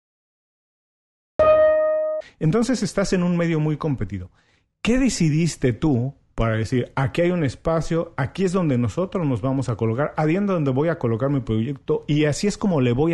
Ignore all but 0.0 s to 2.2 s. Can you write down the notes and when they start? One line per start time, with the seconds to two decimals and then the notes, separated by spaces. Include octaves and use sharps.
1.39 D#5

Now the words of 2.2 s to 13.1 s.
Entonces estás en un medio muy competido. ¿Qué decidiste tú para decir, aquí hay un espacio, aquí es donde nosotros nos vamos a colocar, adiendo donde voy a colocar mi proyecto y así es como le voy